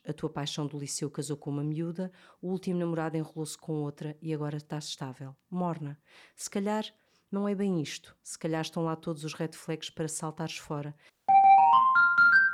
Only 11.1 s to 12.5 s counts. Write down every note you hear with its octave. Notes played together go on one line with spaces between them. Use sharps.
G5
G5
A#5
C6
F6
F6
G6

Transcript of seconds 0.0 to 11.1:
A tua paixão do liceu casou com uma miúda, o último namorado enrolou-se com outra e agora estás estável. Morna. Se calhar não é bem isto. Se calhar estão lá todos os red flags para saltares fora,